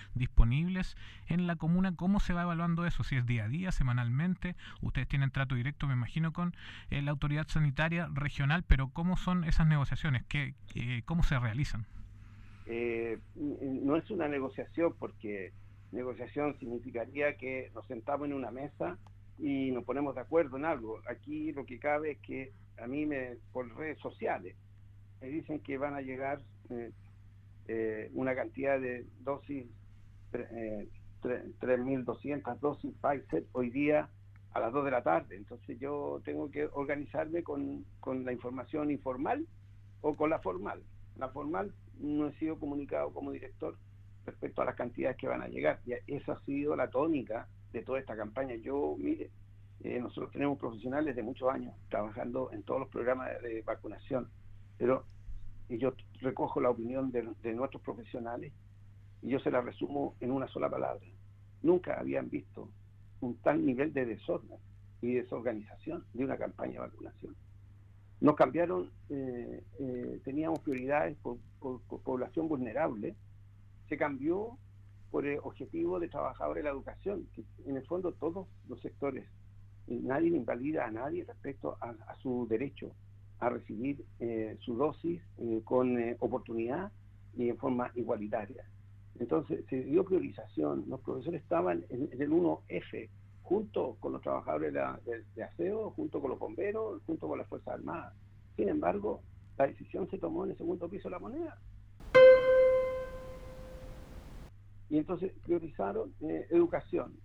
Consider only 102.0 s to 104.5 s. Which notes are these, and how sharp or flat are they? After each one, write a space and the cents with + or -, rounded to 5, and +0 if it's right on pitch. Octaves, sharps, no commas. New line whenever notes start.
C5 -20